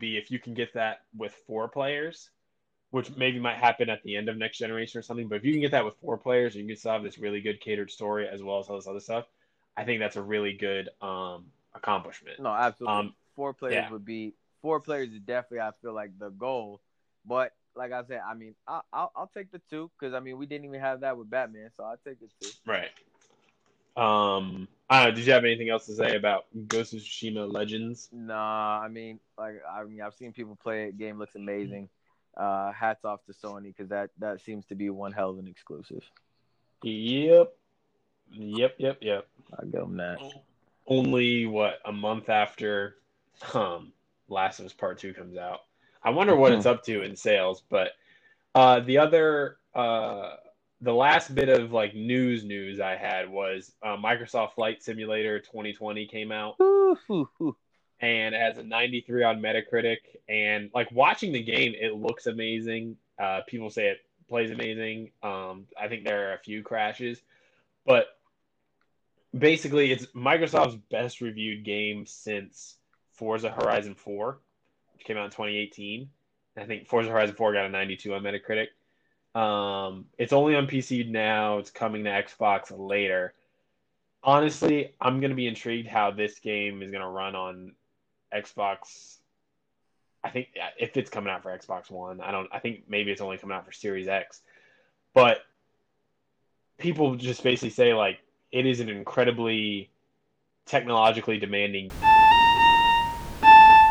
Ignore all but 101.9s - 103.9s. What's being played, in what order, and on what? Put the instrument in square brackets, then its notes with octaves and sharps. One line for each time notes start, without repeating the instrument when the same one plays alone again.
[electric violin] A5
A#5
A#5
A5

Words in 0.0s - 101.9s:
be if you can get that with four players, which maybe might happen at the end of next generation or something. But if you can get that with four players, you can still have this really good catered story as well as all this other stuff. I think that's a really good um, accomplishment. No, absolutely. Um, four players yeah. would be four players is definitely I feel like the goal. But like I said, I mean, I, I'll I'll take the two because I mean we didn't even have that with Batman, so I'll take the two. Right. Um, I don't know. Did you have anything else to say about Ghost of Tsushima Legends? Nah, I mean, like I mean, I've seen people play it. Game looks amazing. Uh, hats off to Sony because that that seems to be one hell of an exclusive. Yep. Yep. Yep. Yep. I'll give that. Only what a month after um Last of Us Part Two comes out. I wonder what it's up to in sales. But uh, the other, uh, the last bit of like news news I had was uh, Microsoft Flight Simulator 2020 came out, and it has a 93 on Metacritic. And like watching the game, it looks amazing. Uh, people say it plays amazing. Um, I think there are a few crashes, but basically, it's Microsoft's best reviewed game since Forza Horizon 4, which came out in 2018. I think Forza Horizon 4 got a 92 on Metacritic. Um, it's only on PC now. It's coming to Xbox later. Honestly, I'm going to be intrigued how this game is going to run on Xbox. I think if it's coming out for Xbox One, I don't. I think maybe it's only coming out for Series X. But people just basically say like it is an incredibly technologically demanding